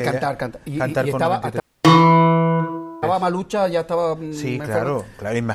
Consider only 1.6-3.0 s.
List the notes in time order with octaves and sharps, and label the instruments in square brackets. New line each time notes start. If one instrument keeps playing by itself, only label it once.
[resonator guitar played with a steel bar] E3